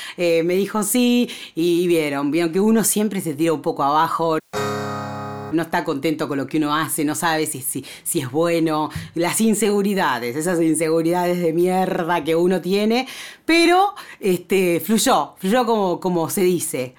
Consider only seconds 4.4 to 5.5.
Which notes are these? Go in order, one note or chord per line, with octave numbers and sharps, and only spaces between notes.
G#2 C#3 D#4